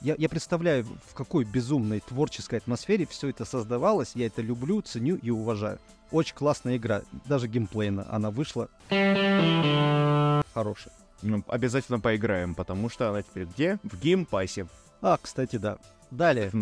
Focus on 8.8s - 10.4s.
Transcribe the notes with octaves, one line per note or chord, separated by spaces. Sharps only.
G3
G3
E3
D3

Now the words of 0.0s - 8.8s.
я, я представляю, в какой безумной творческой атмосфере все это создавалось. Я это люблю, ценю и уважаю. Очень классная игра. Даже геймплейно она вышла